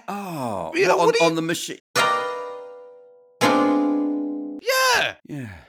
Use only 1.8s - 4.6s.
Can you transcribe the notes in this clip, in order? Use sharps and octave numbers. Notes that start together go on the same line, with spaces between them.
B4 D5 D#5 F5 G5 A#5
G#3 B3 C4 D4 F4 C5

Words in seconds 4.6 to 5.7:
Yeah. Yeah.